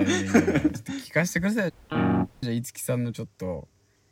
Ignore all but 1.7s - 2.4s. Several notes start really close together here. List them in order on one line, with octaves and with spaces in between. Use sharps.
D#3 A#2 F#2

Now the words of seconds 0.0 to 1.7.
聞かせてくださいよ。